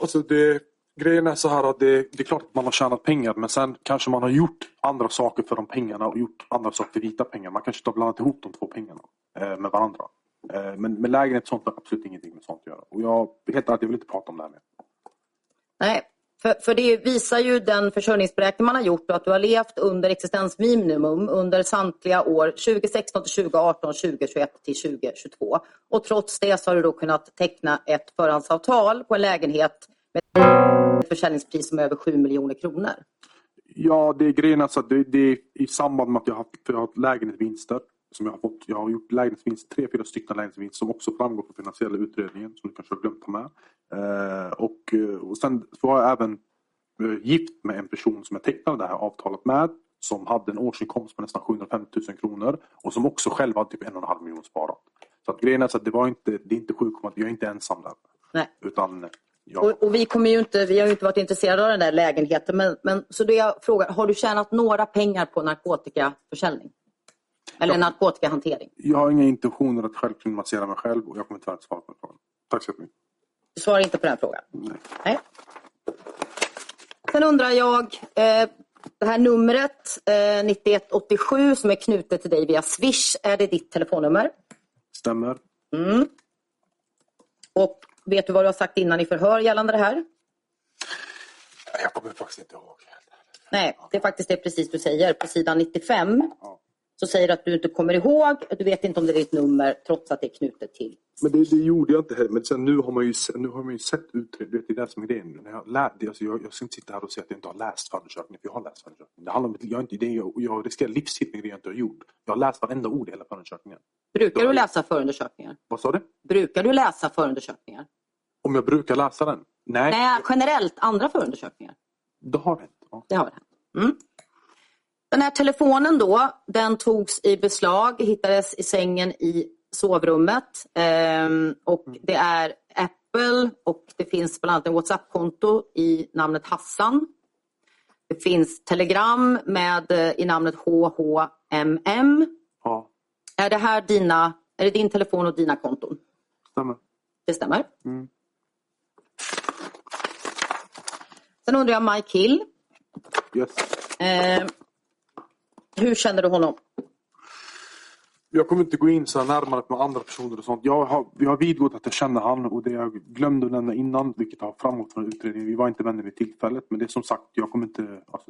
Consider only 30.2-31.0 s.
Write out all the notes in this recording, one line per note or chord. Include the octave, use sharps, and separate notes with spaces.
B2 F#3 C4